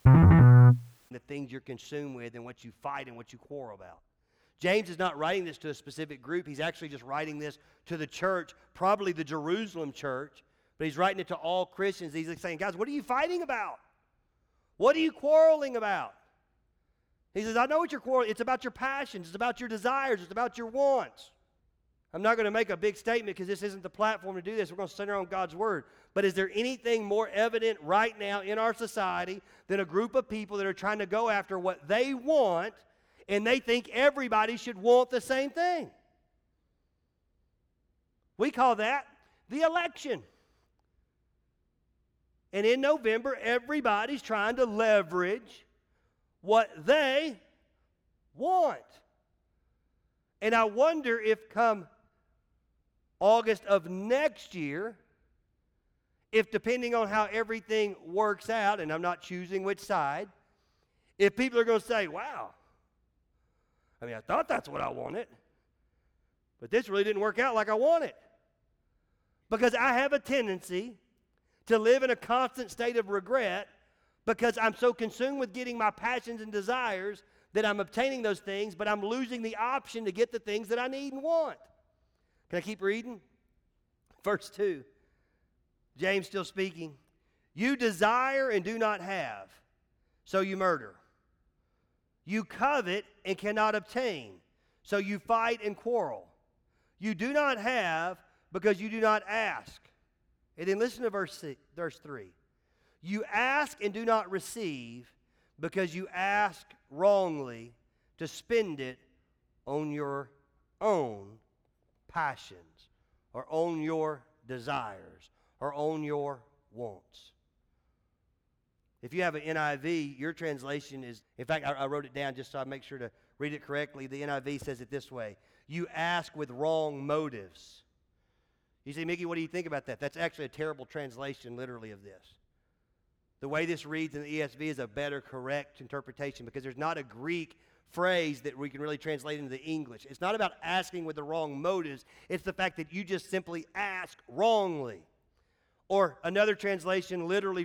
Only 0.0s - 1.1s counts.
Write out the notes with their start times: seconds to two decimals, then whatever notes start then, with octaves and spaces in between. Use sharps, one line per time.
0.06 C3
0.14 E3
0.22 F#2
0.31 E3
0.39 B2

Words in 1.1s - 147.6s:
the things you're consumed with and what you fight and what you quarrel about. James is not writing this to a specific group. He's actually just writing this to the church, probably the Jerusalem church, but he's writing it to all Christians. He's saying, guys, what are you fighting about? What are you quarreling about? He says, I know what you're quarreling. It's about your passions, it's about your desires, it's about your wants. I'm not going to make a big statement because this isn't the platform to do this. We're going to center on God's word. But is there anything more evident right now in our society than a group of people that are trying to go after what they want and they think everybody should want the same thing. We call that the election. And in November, everybody's trying to leverage what they want. And I wonder if come August of next year, if depending on how everything works out, and I'm not choosing which side, if people are going to say, wow, I mean, I thought that's what I wanted, but this really didn't work out like I wanted. Because I have a tendency to live in a constant state of regret because I'm so consumed with getting my passions and desires that I'm obtaining those things, but I'm losing the option to get the things that I need and want. Can I keep reading? Verse 2. James still speaking. You desire and do not have, so you murder. You covet and cannot obtain, so you fight and quarrel. You do not have because you do not ask. And then listen to verse, six, verse 3. You ask and do not receive because you ask wrongly to spend it on your own passions or on your desires or on your wants. If you have an NIV, your translation is, in fact, I, I, wrote it down just so I make sure to read it correctly. The NIV says it this way You ask with wrong motives. You say, Mickey, what do you think about that? That's actually a terrible translation, literally, of this. The way this reads in the ESV is a better, correct interpretation because there's not a Greek phrase that we can really translate into the English. It's not about asking with the wrong motives, it's the fact that you just simply ask wrongly. Or another translation, literally